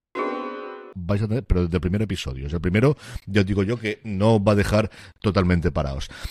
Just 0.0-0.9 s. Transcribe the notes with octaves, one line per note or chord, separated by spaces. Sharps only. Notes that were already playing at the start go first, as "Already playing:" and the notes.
B3 C4 D4 F#4 G#4